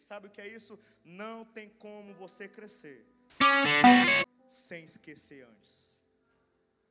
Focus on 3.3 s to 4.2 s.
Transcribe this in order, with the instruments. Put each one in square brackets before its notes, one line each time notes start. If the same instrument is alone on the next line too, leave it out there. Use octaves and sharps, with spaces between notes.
[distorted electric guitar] C#4 [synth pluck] D6
[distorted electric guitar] D3
[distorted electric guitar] G3 F#4 [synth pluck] B3
[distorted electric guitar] F4 C#5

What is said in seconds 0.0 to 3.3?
Sabe o que é isso? Não tem como você crescer